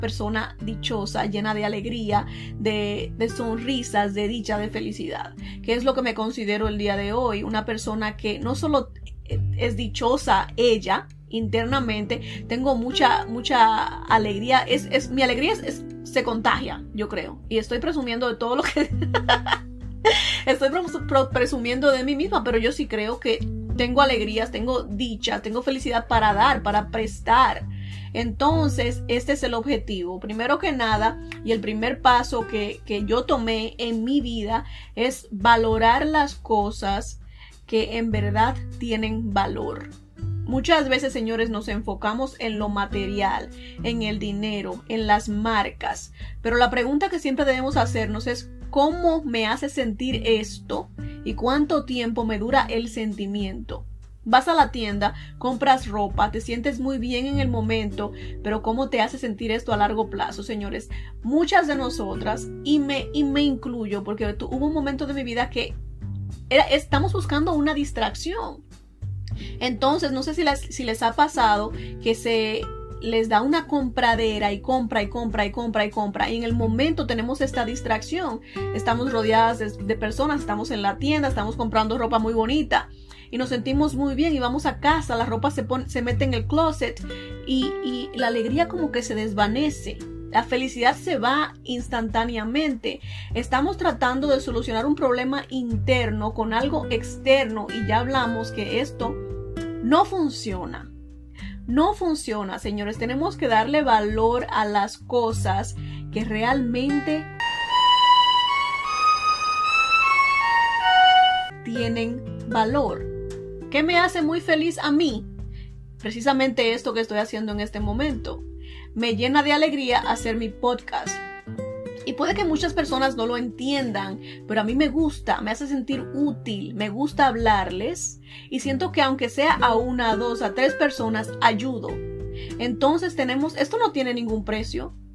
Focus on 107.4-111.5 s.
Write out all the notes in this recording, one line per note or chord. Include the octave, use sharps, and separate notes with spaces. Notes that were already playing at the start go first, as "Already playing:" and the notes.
Already playing: A#5
B5
C#6
D#6
E6
C#6
A#5
F#5